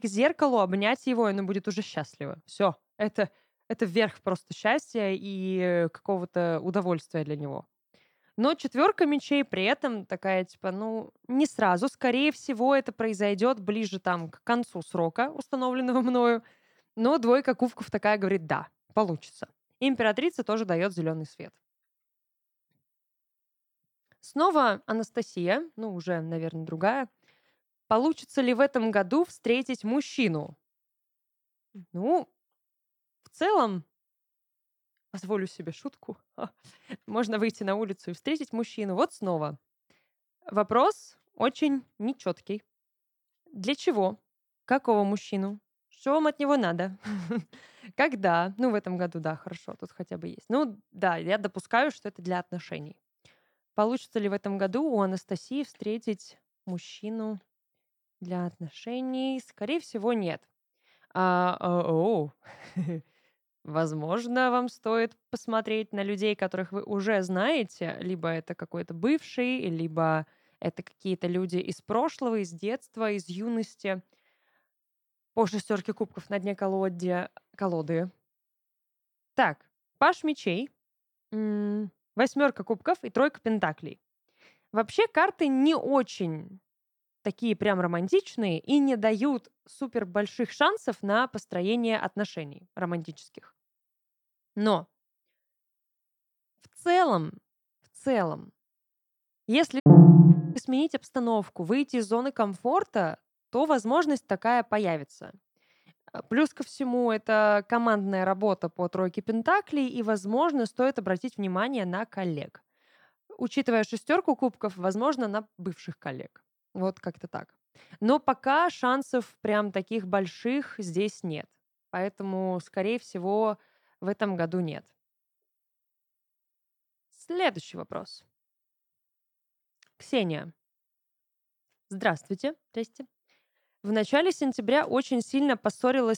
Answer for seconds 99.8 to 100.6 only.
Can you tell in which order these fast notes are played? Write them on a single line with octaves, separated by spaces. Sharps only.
D3 F3 E3